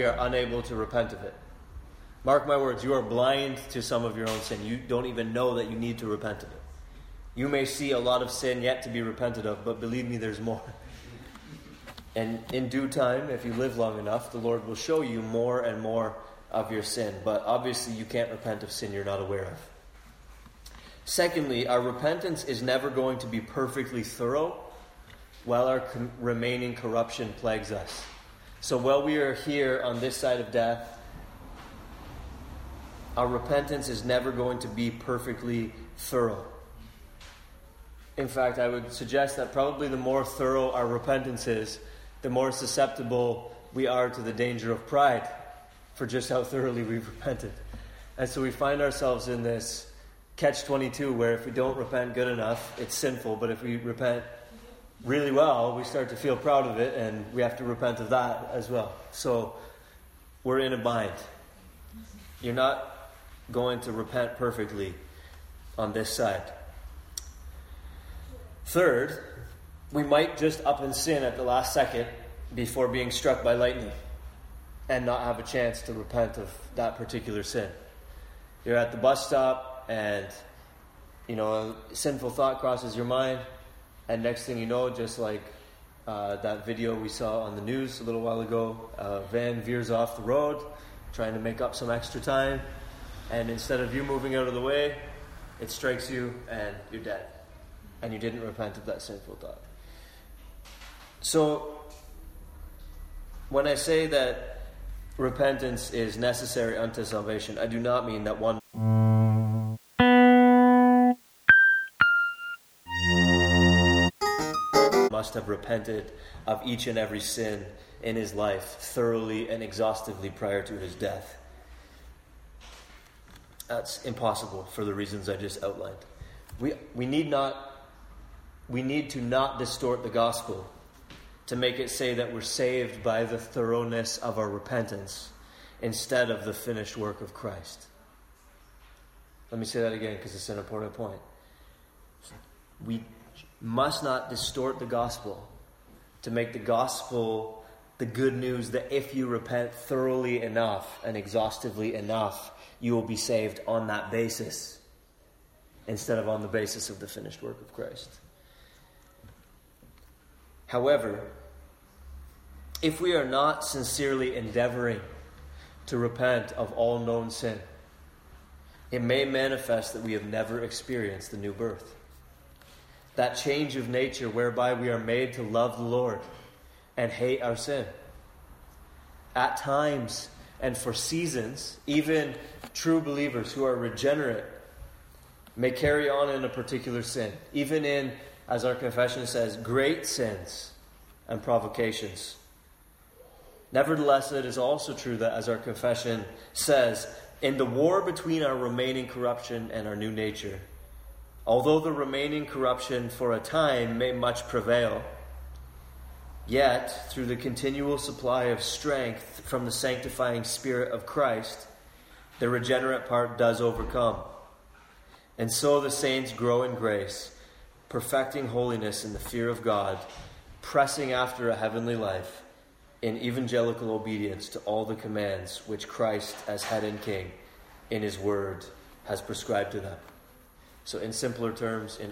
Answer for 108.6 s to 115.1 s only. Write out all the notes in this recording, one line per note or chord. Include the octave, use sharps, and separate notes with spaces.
A2
B3
G6
F6
F2 A#5
G#4 A#5
D#3 D#4
D#6
D2 G#3 C#4 D#4 G#4 C5
F3 G3 B3 D6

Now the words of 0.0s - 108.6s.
are unable to repent of it. Mark my words, you are blind to some of your own sin. You don't even know that you need to repent of it. You may see a lot of sin yet to be repented of, but believe me, there's more. And in due time, if you live long enough, the Lord will show you more and more of your sin. But obviously, you can't repent of sin you're not aware of. Secondly, our repentance is never going to be perfectly thorough while our com- remaining corruption plagues us. So while we are here on this side of death, our repentance is never going to be perfectly thorough. In fact, I would suggest that probably the more thorough our repentance is, the more susceptible we are to the danger of pride for just how thoroughly we've repented. And so we find ourselves in this catch 22 where if we don't repent good enough, it's sinful, but if we repent really well, we start to feel proud of it, and we have to repent of that as well. So we're in a bind. You're not going to repent perfectly on this side. Third, we might just up and sin at the last second before being struck by lightning and not have a chance to repent of that particular sin. You're at the bus stop and you know a sinful thought crosses your mind and next thing you know, just like uh, that video we saw on the news a little while ago, a van veers off the road, trying to make up some extra time, and instead of you moving out of the way, it strikes you and you're dead. And you didn't repent of that sinful thought. So, when I say that repentance is necessary unto salvation, I do not mean that one